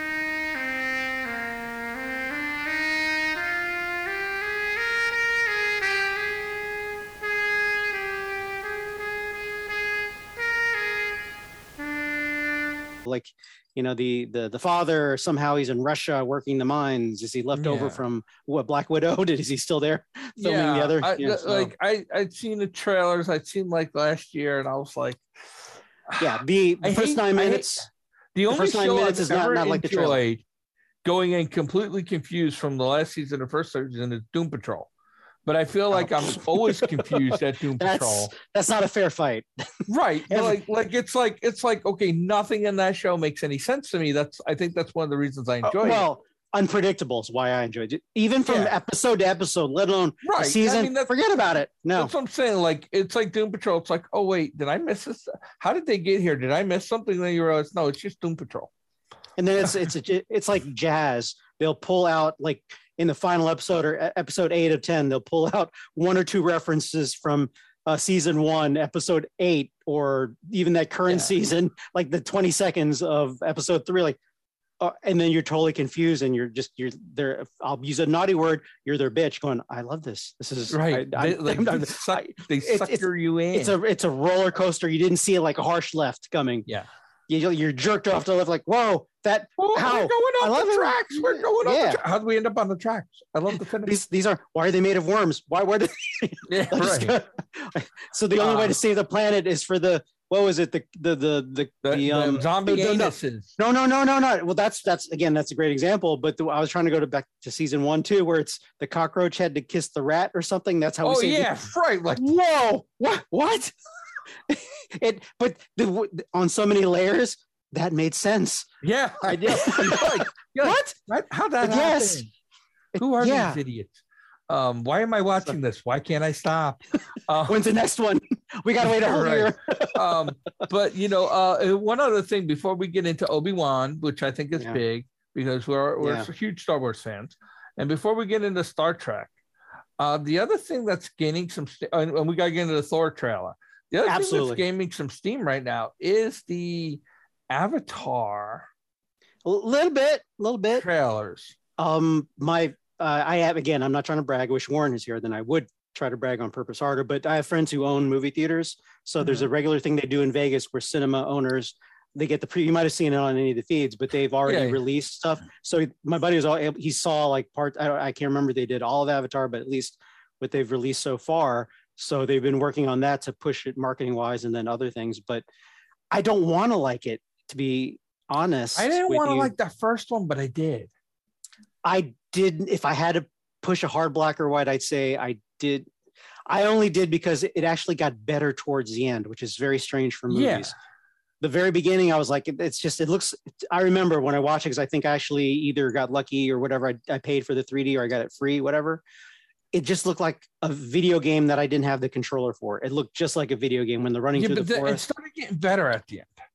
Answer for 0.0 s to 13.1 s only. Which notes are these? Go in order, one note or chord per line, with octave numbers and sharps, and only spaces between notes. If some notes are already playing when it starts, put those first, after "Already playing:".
Already playing: D#4
C4
A#3
C4
D4
D#4
F4
G4
G#4
A#4
A#4
G#4
G4
G#4
G#4
G4
G#4
G#4
G#4
G#4
A#4
G#4
D4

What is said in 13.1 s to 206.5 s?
like you know the the the father somehow he's in Russia working the mines. Is he left over from what Black Widow? Did is he still there filming the other? I, Yeah, so- like I, I'd seen the trailers. I'd seen like last year, and I was like, yeah, the, the first hate- nine I hate- minutes. the only first nine minutes I've is not- not like the trailer. going in completely confused from the last season to first season is Doom Patrol. But I feel like I'm always confused at Doom. That's Patrol. that's not a fair fight. Right. Every- like like it's like it's like okay, nothing in that show makes any sense to me. That's I think that's one of the reasons I enjoy it. Uh, well, unpredictable is why I enjoyed it. Even from Yeah. episode to episode, let alone Right. a season. I mean, forget about it. No, That's what I'm saying. Like it's like Doom Patrol. It's like, oh wait, did I miss this? How did they get here? Did I miss something? Then you realize, no, it's just Doom Patrol. and then it's it's a, it's like jazz. They'll pull out like in the final episode or episode eight of ten. They'll pull out one or two references from uh, season one, episode eight, or even that current Yeah. season, like the twenty seconds of episode three. Like, uh, and then you're totally confused, and you're just you're there. I'll use a naughty word. You're their bitch. Going, I love this. This is Right. I, they, I, like, I'm- they, suck, they sucker you in. it's a it's a roller coaster. You didn't see it like a harsh left coming. Yeah. You, you're jerked off to the left, like whoa, that Oh, how? we're going I love the it. tracks. We're going up Yeah. the tracks. How do we end up on the tracks? I love the finish. these these are why are they made of worms? Why were they? yeah, right. so the only Uh, way to save the planet is for the what was it the the the the, The, the, um the zombie the- the- no, anuses. no no no no no well that's that's again that's a great example but the, I was trying to go to back to season one too where it's the cockroach had to kiss the rat or something that's how we Oh saved yeah, right. Like whoa what what it but the, on so many layers that made sense yeah, I did. what what? How that Yes. happen? Who are Yeah. these idiots? Um, why am I watching this? Why can't I stop? Uh, when's the next one we gotta wait a whole year um, but you know, uh, one other thing before we get into Obi Wan, which I think is Yeah. big because we're we're Yeah. huge Star Wars fans, and before we get into Star Trek, uh, the other thing that's gaining some, st- and and we got to get into the Thor trailer. The other thing Absolutely. that's gaining some steam right now is the Avatar a little bit a little bit trailers. Um, my uh, I have again. I'm not trying to brag. I wish Warren is here. Then I would try to brag on purpose harder. But I have friends who own movie theaters, so there's a regular thing they do in Vegas where cinema owners they get the pre. You might have seen it on any of the feeds, but they've already Yeah. released stuff. So my buddy was all he saw like part. I, don't- I can't remember they did all of Avatar, but at least what they've released so far. So they've been working on that to push it marketing wise, and then other things. But I don't want to like it to be honest. I didn't want to like the first one, but I did. I did. If I had to push a hard black or white, I'd say I did. I only did because it actually got better towards the end, which is very strange for movies. Yeah. The very beginning, I was like, it's just, it looks. I remember when I watched it because I think I actually either got lucky or whatever. I, I paid for the 3D or I got it free, whatever. It just looked like a video game that I didn't have the controller for. It looked just like a video game when they're running Yeah, through the the, it started getting better at the end.